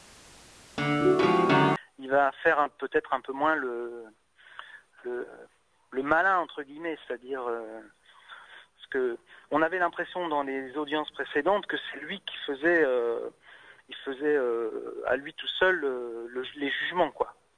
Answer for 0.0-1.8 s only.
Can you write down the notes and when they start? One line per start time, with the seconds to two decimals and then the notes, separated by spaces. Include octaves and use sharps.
0.78 D3 A#3
1.01 E4 F#4
1.19 B2 F3 G#3 G4
1.49 F#2 D3 D#3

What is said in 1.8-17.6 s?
il va faire peut-être un peu moins le, le, malin entre guillemets, c'est-à-dire que on avait l'impression dans les audiences précédentes que c'est lui qui faisait il faisait euh, à lui tout seul euh, les jugements, quoi.